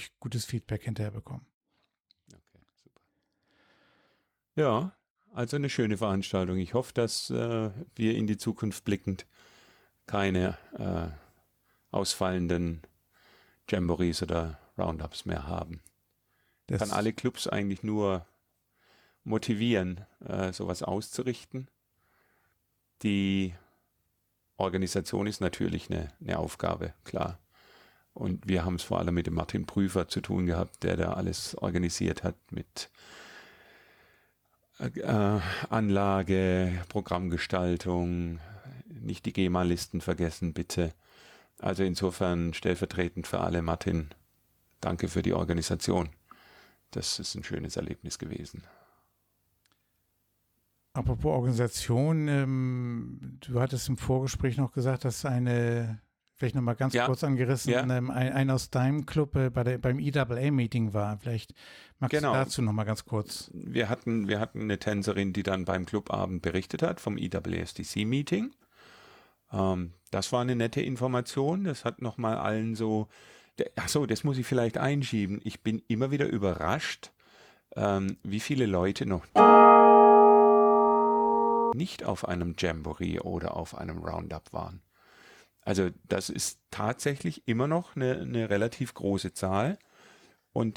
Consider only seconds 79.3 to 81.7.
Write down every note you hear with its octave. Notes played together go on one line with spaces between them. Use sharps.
A#3 G#4 D#5 F#5